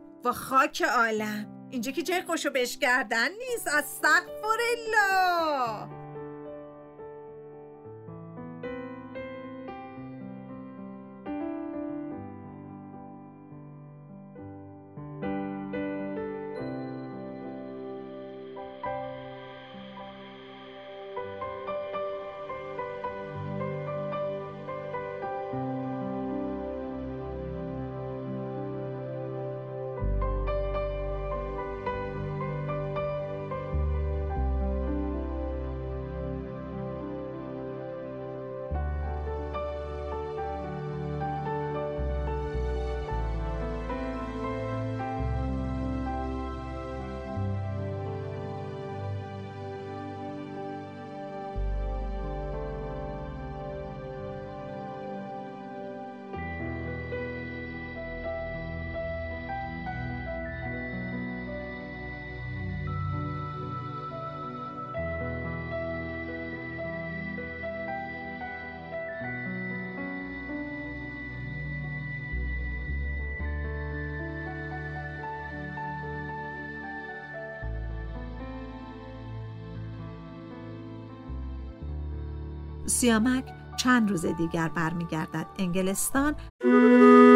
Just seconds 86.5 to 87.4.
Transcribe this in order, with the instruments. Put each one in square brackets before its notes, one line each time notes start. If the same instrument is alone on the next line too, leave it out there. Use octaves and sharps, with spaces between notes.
[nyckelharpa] B3 [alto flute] F#4
[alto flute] G#4
A4
B4
G#4